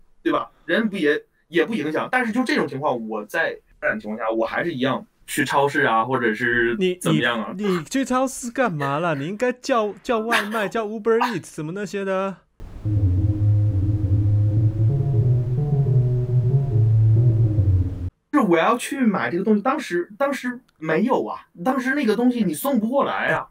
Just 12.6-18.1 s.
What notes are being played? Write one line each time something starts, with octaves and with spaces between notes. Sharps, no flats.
G#2
F#2
F2
G#2
G#2
F#2
G#2
G#2
F#2
G#2
G#2
A2
A2
C#3
C#3
A2
B2
D3
C#3
B2
B2
B2
C#3
A2
B2
A2
G#2
F#2
F2